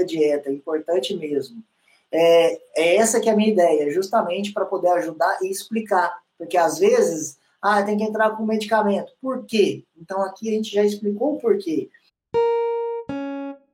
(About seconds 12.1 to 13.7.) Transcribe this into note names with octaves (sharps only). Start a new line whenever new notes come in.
A#4
C#4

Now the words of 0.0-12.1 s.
a dieta, importante mesmo. É, é essa que é a minha ideia, justamente para poder ajudar e explicar, porque às vezes Ah, tem que entrar com medicamento. Por quê? Então aqui a gente já explicou o porquê.